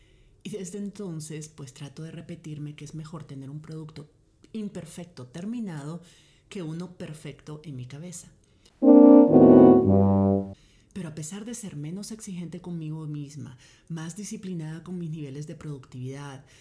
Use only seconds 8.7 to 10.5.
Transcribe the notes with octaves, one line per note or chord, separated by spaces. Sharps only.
A#3 C4 D4
D#2 A2 D#3 B3 C4 F#4
G2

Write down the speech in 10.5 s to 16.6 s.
Pero a pesar de ser menos exigente conmigo misma, más disciplinada con mis niveles de productividad,